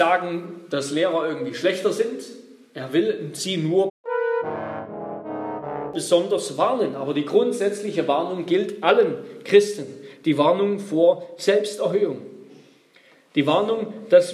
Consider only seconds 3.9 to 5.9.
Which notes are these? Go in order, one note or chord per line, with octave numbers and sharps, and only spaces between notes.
A#4 B4
F#2 A2 D#3
A#1 F2 A#2 D3 E3 G#3
G#2 C#3 A3 B3 D#4
C#2 D3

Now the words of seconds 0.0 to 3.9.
sagen, dass Lehrer irgendwie schlechter sind. Er will sie nur